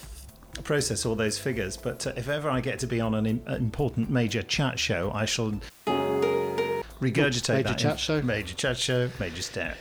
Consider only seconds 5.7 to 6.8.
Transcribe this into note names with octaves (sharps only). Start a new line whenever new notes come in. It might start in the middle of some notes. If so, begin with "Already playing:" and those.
F#2 C#3 G#3 C#4 F#4 G#4
A#4
A#4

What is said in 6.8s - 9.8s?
regurgitate Major that. chat show? Major chat show. Major stare.